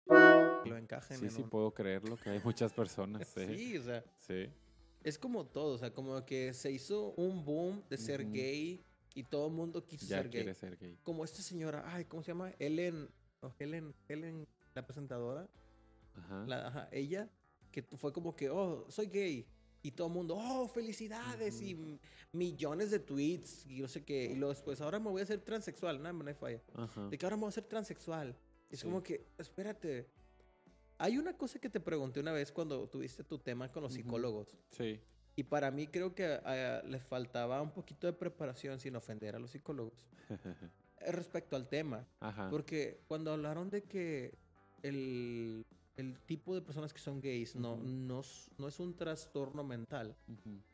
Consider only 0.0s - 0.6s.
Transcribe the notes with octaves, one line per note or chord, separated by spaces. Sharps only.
E3 D#4 F#4